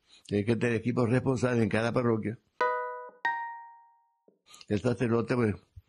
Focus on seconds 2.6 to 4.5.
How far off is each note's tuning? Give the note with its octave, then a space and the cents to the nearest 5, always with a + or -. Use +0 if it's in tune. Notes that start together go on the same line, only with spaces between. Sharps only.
B4 +0 D#5 +0
G5 +0 A#5 +0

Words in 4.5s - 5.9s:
El sacerdote, pues,